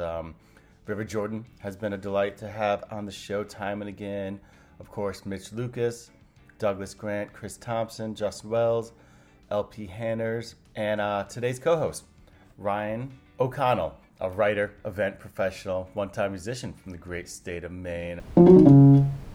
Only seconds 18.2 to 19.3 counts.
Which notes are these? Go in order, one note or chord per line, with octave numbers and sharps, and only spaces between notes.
F3
F#3
D#3
C#3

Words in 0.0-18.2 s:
Um, River Jordan has been a delight to have on the show time and again. Of course, Mitch Lucas, Douglas Grant, Chris Thompson, Justin Wells, LP Hanners, and uh, today's co host, Ryan O'Connell, a writer, event professional, one time musician from the great state of Maine.